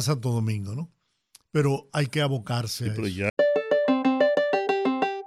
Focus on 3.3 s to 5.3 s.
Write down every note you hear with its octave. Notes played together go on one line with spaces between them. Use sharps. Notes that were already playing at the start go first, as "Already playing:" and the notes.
D5
A4
D5
C4
C4
D5
D5
G4
G4
C4
G4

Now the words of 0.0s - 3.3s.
Santo Domingo, ¿no? Pero hay que abocarse. Sí, pero ya